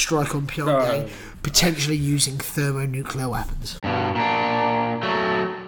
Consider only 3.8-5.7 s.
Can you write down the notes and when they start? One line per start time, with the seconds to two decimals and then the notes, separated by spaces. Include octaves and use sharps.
3.84 G2 B2
4.15 A#2 D4
5.03 F#3 A3